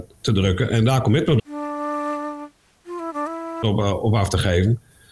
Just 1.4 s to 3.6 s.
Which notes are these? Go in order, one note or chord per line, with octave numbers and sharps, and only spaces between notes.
D4
F4
E4
D4
E4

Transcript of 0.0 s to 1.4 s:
te drukken en daar commitment